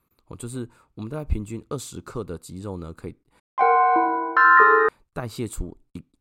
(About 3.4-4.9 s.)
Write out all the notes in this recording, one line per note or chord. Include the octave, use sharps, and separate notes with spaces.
A#4 F#5 G5 C6
E4
C6 E6 F6 G6 A6
G#4 A4 D#6 A#6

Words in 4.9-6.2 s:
代谢出一